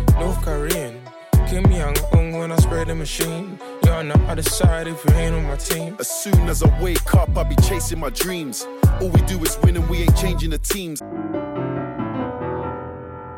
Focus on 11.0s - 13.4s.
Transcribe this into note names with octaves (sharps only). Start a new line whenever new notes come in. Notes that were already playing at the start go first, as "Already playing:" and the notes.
Already playing: G#1
G#2 E3
C2 D4
C3 F3
B1
A2 E3
C4
E1 B3
E2 B2
F1